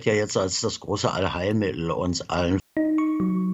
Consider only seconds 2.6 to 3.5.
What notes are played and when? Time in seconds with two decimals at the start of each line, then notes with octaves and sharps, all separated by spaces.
2.77 D#4
2.98 C#6
3.20 F#3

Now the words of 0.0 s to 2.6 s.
ja jetzt als das große Allheilmittel uns allen